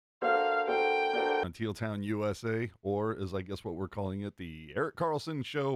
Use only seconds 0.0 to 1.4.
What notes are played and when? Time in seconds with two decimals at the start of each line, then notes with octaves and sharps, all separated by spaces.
0.22 A#3 D4 F#4 A4 C5 F5
0.67 A#3 D4 F#4 A4 C5 G5
1.13 A#3 D4 F#4 A4 C5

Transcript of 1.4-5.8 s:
on Teal Town, USA, or as I guess what we're calling it, the Erik Karlsson Show